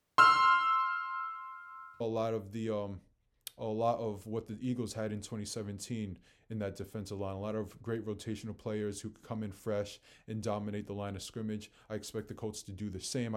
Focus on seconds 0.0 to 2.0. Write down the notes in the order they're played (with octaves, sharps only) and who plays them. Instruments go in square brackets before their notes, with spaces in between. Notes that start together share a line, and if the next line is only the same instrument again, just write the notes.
[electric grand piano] C6 E6 F6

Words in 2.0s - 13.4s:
lot of the um, a lot of what the Eagles had in 2017 in that defensive line. A lot of great rotational players who come in fresh and dominate the line of scrimmage. I expect the Colts to do the same.